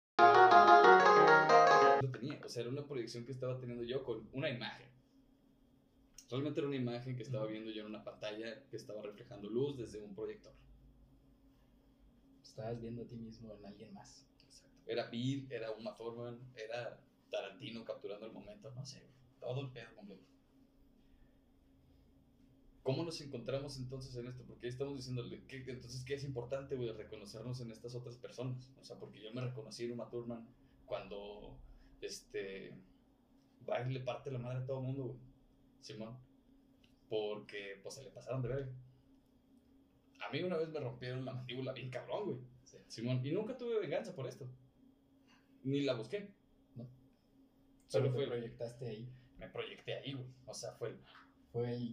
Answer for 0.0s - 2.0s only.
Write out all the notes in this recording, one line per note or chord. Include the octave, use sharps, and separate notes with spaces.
A#2 F4 G#4
F#4 A#4
G#3 F4 G#4
F4 G#4
F#2 F#4 A#4
C#5
G#4 C5
D#3
A#4 C#5
A#3 C5 D#5
C#5
G#4 C5
C#3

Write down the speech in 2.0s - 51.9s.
lo tenía. O sea, era una proyección que estaba teniendo yo con una imagen. Realmente era una imagen que estaba viendo yo en una pantalla que estaba reflejando luz desde un proyector. Estabas viendo a ti mismo en alguien más. Exacto. Era Bill, era Uma Thurman, era Tarantino capturando el momento, no sé, todo el pedo completo. ¿Cómo nos encontramos entonces en esto? Porque ahí estamos diciéndole, que, entonces, ¿qué es importante, güey? Reconocernos en estas otras personas. O sea, porque yo me reconocí en Uma Thurman cuando, este, va y le parte la madre a todo el mundo, güey. Simón. Porque, pues, se le pasaron de ver. A mí una vez me rompieron la mandíbula bien cabrón, güey. Sí. Simón, y nunca tuve venganza por esto. Ni la busqué. ¿No? Solo Solo fue, te proyectaste ahí. me proyecté ahí, güey. O sea, fue el, Fue el